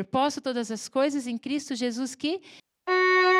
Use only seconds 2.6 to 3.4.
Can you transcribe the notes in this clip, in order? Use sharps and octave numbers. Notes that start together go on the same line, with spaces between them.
F#4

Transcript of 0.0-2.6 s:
Posso todas as coisas em Cristo Jesus que